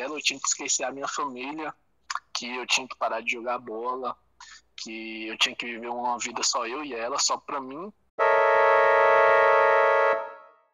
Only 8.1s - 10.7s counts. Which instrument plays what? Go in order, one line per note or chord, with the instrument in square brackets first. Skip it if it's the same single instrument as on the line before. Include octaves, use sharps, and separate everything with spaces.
[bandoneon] A4 A#4 C#5 D#5 E5